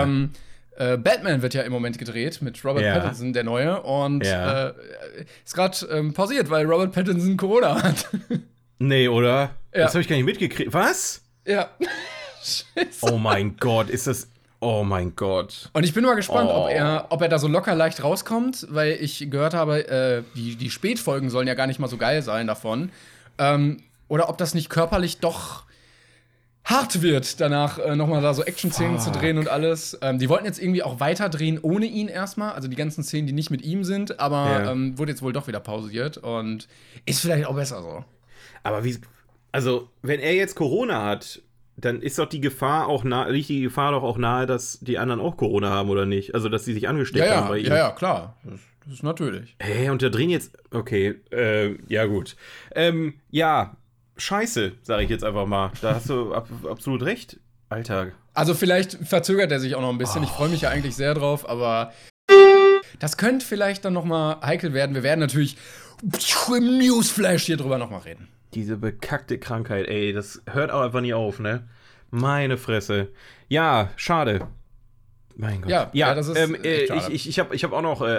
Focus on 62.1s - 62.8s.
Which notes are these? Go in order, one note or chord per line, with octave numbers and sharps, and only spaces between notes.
G4